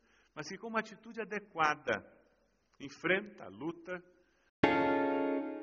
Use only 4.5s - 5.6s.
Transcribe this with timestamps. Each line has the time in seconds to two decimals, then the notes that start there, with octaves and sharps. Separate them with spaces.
4.64 C#4 D#4 F4 G#4 A4